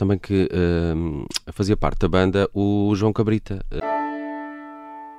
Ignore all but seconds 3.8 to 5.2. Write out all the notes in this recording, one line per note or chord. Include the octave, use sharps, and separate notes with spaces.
D4 A4 E5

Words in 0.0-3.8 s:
também que eh, fazia parte da banda o João Cabrita,